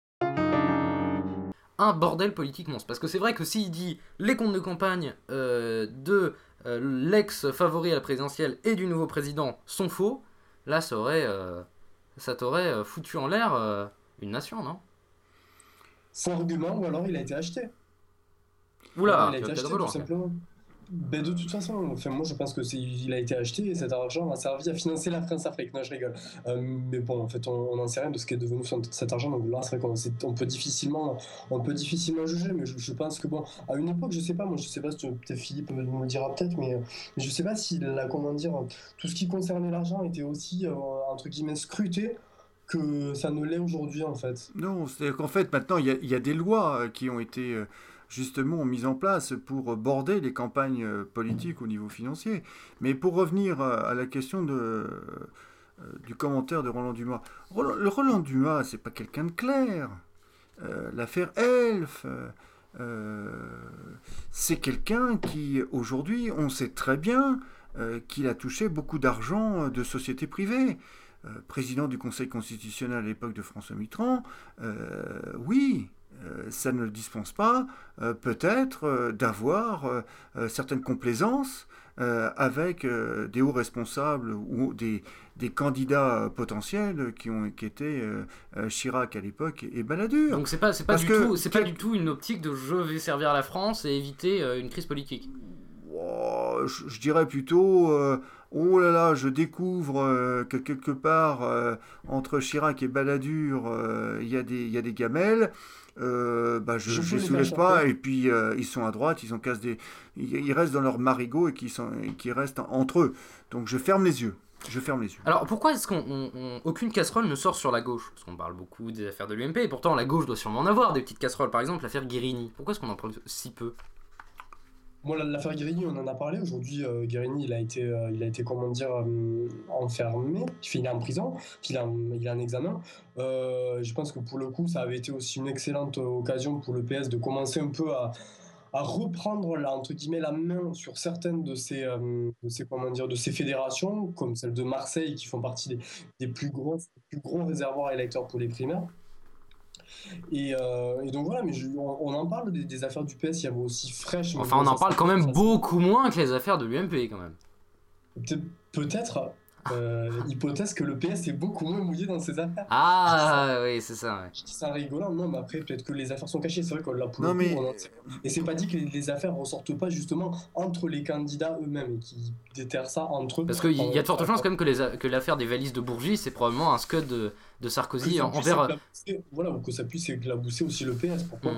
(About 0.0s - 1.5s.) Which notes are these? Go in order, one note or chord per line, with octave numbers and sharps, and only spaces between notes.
C#3 F4
F#2 D#4
C#3 D4
F#2 D#4
F#2
F#2
G3
G3